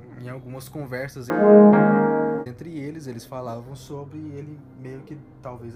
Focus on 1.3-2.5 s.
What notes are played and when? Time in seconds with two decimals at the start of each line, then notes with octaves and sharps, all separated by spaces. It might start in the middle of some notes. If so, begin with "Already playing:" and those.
Already playing: F3 A#3 D#4 G#4 C#5
1.40 G#3
1.73 D#3 A#3 C#4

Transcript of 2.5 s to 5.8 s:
entre eles, eles falavam sobre ele meio que talvez